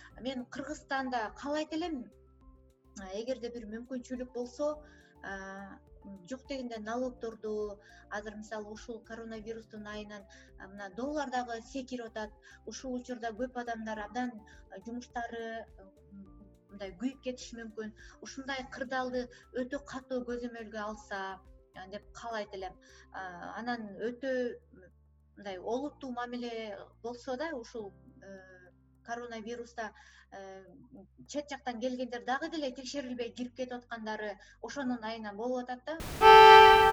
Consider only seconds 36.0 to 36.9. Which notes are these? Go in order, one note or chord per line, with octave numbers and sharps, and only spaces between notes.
G4 A4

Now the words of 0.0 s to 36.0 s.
мен кыргызстанда каалайт элем эгерде бир мүмкүнчүлүк болсо жок дегенде налогторду азыр мисалы ушул коронавирустун айынан мына доллар дагы секирип атат ушул учурда көп адамдар абдан жумуштары мындай күйүп кетиши мүмкүн ушундай кырдаалды өтө катуу көзөмөлгө алса деп каалайт элем. Анан өтө мындай олуттуу мамиле болсо да ушул э, коронавируста э, чет жактан келгендер дагы деле текшерилбей кирип кетип аткандары ошонун айынан болуп атат да.